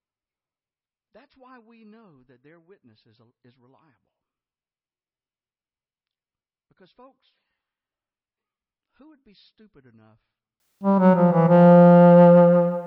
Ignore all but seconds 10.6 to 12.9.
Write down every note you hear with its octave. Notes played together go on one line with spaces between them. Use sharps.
G3
F#3
F3
E3
F3